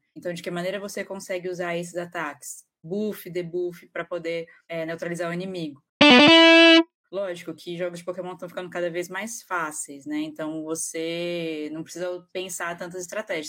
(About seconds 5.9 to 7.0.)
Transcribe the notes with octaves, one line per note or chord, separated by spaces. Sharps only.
D4
B3
D4
E4